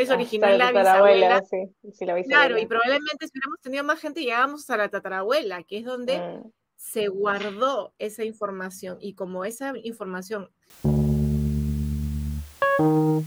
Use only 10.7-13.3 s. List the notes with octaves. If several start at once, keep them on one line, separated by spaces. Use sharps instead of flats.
D2
C#5
D#3